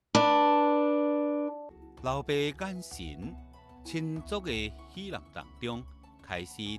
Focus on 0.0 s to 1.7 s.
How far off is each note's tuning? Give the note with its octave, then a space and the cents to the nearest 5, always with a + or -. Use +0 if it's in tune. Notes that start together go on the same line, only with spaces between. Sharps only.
D4 +0 B4 -20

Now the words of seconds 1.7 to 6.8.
老爸眼神，亲族的喜乐当中，开始